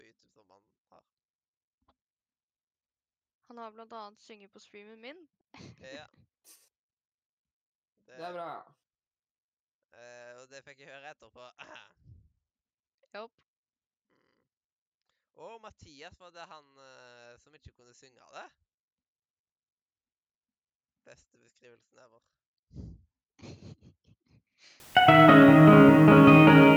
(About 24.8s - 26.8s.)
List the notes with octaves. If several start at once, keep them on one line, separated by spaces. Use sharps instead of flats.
F#5
D#3 E5
G#3 C#4 D#5
D#3
G#3 C#4
D#3
G#3 C#4
D#3 D#5
G#3 C#4 A#4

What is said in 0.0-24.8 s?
YouTube som man har. Han har blant annet synget på streamen min. Ja. det er bra. eh, og det fikk jeg høre etterpå. Jopp. Mm. Og Mathias, var det han eh, som ikke kunne synge det? Beste beskrivelsen ever.